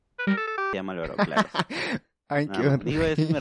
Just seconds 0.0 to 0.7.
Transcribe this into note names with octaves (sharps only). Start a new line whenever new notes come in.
B4
G3 A#4
A4
A4
G4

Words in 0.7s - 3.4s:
llama Álvaro Claro. Ay, Nada más. Digo eso y me